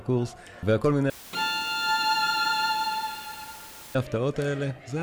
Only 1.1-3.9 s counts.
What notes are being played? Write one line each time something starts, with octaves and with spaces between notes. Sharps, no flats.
A5 F6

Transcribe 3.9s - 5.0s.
הפתעות האלה, זה